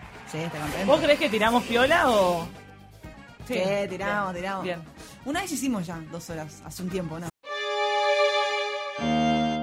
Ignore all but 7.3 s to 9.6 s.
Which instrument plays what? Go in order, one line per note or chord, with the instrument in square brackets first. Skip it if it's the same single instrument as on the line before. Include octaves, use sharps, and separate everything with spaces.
[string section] G#4 D5
[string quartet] D#2 F5 G6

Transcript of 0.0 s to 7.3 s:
Sí, está contento. ¿Vos creés que tiramos piola o...? Sí, tiramos, bien, tiramos. Bien. Una vez hicimos ya dos horas, hace un tiempo, ¿no?